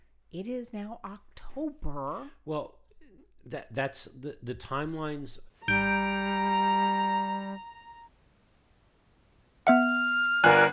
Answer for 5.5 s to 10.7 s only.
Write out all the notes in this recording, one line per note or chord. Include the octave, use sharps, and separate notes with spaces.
G#1 G3 A#5 G6 D7
B3 E5 F#5 F6
G1 F4 A#4 D5 G#5 F#6